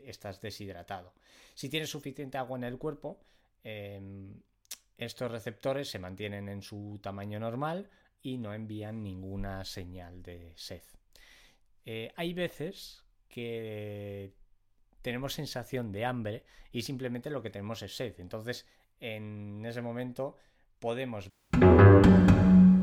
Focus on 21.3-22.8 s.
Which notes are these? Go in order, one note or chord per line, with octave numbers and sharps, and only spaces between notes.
E2
F#2
E2
G2
F#2
F#2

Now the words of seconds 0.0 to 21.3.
estás deshidratado. Si tienes suficiente agua en el cuerpo, em, estos receptores se mantienen en su tamaño normal y no envían ninguna señal de sed. Eh, hay veces que tenemos sensación de hambre y simplemente lo que tenemos es sed. Entonces, en ese momento podemos